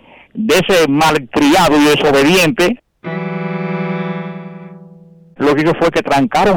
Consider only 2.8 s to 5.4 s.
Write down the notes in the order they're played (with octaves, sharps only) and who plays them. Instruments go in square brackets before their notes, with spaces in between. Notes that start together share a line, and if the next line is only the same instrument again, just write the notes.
[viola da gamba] E3 F#3 G3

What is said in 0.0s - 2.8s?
de ese malcriado y desobediente,